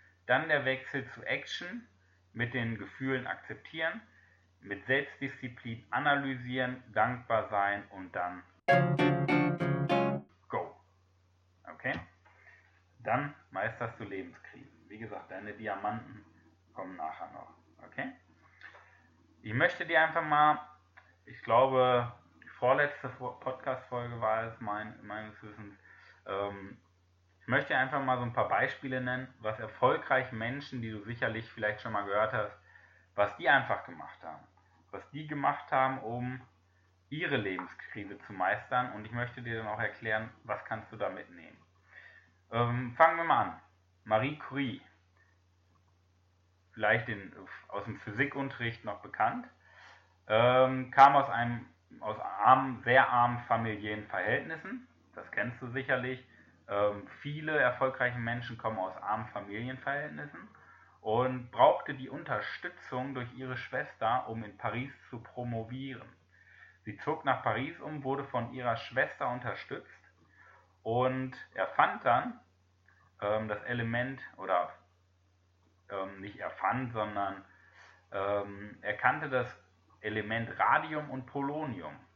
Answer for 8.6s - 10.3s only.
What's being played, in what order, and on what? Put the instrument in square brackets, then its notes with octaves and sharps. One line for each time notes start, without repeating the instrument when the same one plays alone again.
[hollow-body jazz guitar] D2 C#3 F3 C#5 F5
D2 C#3 F3 D4 F#4
D2 C#3 F3 D4 F#4
D2 C#3 F3
C#2 C#3 F#3 C#4 F4